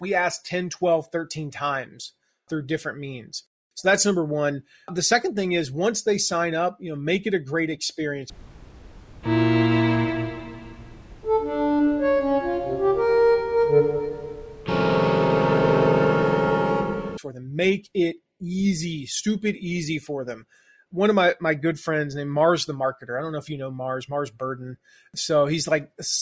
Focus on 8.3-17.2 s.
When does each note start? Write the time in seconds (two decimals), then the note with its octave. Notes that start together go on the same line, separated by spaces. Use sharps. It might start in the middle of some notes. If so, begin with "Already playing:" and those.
9.25 A#2 E4 F4
11.25 A4
11.41 D4
12.00 C#5
12.20 C#4
12.42 F4
12.61 C3
12.79 G4
12.96 A#4
13.53 A#4
13.66 D3
14.68 C3 D#3 F3 G3 G#3 C#4 A4 A#4